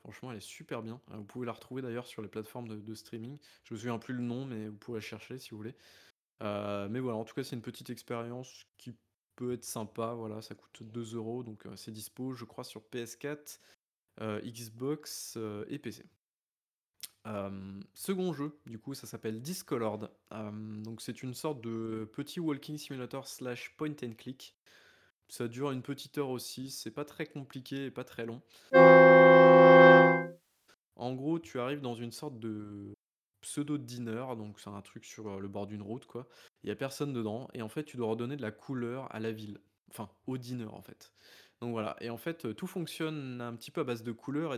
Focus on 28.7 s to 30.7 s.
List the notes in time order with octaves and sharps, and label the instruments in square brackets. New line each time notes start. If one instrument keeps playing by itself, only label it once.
[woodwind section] E3 C4 F4 F#4 C5